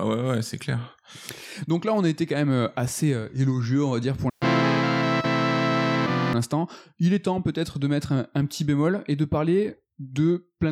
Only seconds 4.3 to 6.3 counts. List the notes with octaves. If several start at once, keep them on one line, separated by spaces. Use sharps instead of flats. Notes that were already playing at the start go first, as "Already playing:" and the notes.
C3 E3 A3 C4 E4 F4
G#4
F5
E5
C3 E3 A3 C4 E4
C3 F3 B3 D4